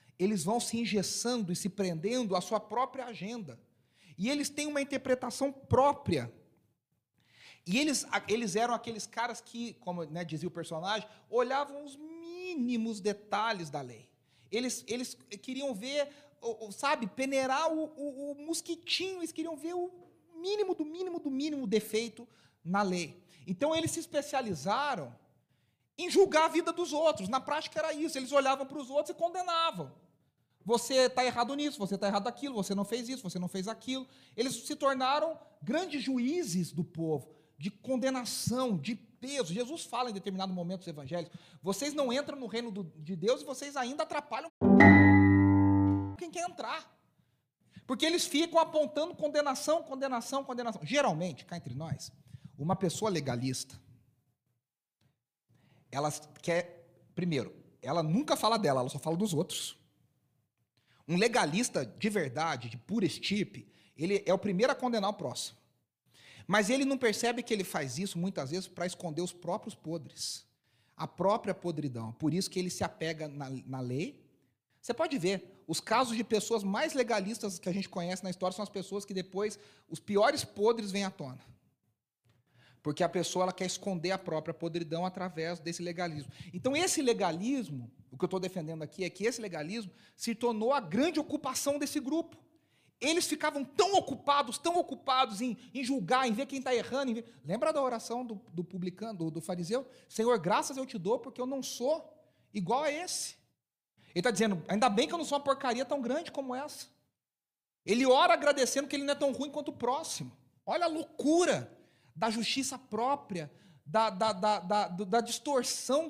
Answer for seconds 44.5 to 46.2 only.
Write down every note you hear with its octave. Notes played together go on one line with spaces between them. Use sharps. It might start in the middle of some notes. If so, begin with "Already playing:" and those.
E2 G3
G2 G#5 A#6 B6